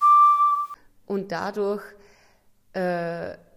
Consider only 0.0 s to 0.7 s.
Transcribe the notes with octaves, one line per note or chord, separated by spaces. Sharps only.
D6